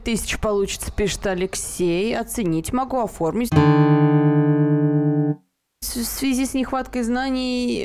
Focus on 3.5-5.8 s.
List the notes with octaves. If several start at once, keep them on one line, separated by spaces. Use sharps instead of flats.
D3 D#3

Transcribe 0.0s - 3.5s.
тысяч получится, пишет Алексей. Оценить могу, оформить